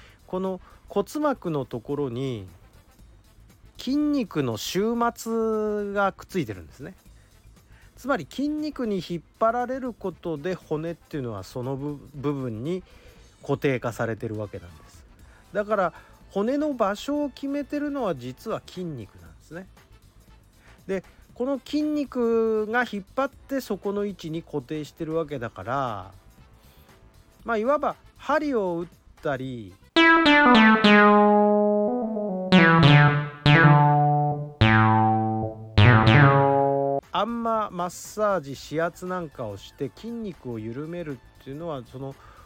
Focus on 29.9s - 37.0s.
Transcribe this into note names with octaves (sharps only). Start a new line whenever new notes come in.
E4
D4
B3
A3
G#3
B3
A3
G#3
F#3
F#3
E3
C#3
D3
D3
E3
D3
A2
G#2
B2
A2
A2
D3
C#3